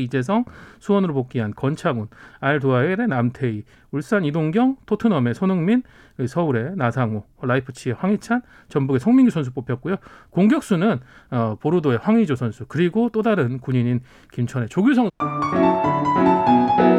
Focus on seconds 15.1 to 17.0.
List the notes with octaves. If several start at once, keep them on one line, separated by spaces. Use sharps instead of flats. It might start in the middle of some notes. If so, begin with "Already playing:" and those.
D3 D6
C#6
F#3 C#4 E4
A5
D3 B5
B5
F#3 C#4 E4
A5
B2 G#5
G#5
F#3 B3 E4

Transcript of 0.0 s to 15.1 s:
이재성, 수원으로 복귀한 건창훈, 알도아엘의 남태희, 울산 이동경, 토트넘의 손흥민, 서울의 나상호, 라이프치의 황희찬, 전북의 송민규 선수 뽑혔고요. 공격수는 어, 보르도의 황의조 선수 그리고 또 다른 군인인 김천의 조규성